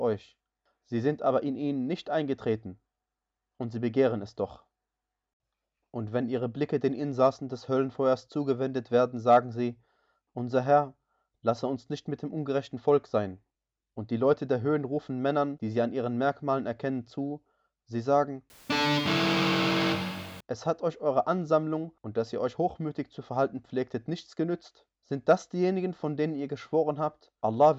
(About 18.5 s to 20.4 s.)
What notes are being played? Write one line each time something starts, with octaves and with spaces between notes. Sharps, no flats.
D4 A4
F#2 E4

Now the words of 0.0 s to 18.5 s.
euch. Sie sind aber in ihnen nicht eingetreten, und sie begehren es doch. Und wenn ihre Blicke den Insassen des Höllenfeuers zugewendet werden, sagen sie, unser Herr, lasse uns nicht mit dem ungerechten Volk sein. Und die Leute der Höhen rufen Männern, die sie an ihren Merkmalen erkennen, zu, sie sagen,